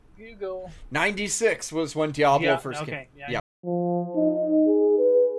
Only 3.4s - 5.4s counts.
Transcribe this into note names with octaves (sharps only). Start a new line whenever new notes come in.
F3
D#4
G#4
B4